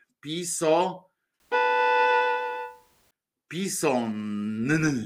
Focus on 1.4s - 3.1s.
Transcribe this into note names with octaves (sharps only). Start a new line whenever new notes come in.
B4 A5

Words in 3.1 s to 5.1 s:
PiSon,